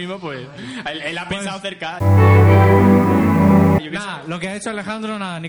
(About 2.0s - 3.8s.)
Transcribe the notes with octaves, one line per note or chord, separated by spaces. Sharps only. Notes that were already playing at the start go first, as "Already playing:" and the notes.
Already playing: G2 E3
F#4 A4
E4 G4
G3 B3
F#2 E3 F#3 A3
G3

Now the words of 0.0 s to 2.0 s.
mismo, pues. Él, él ha Pues, pensado cerca,